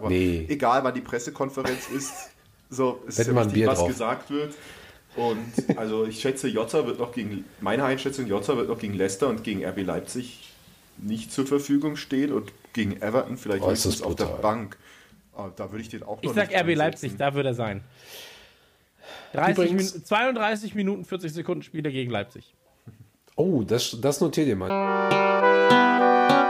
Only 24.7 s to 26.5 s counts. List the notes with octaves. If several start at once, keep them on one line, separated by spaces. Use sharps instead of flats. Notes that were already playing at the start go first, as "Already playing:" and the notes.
Already playing: G3
F#4 A#4 D5
G3
E4 G4 B4
B3
F#4 B4 D5 G5
C#4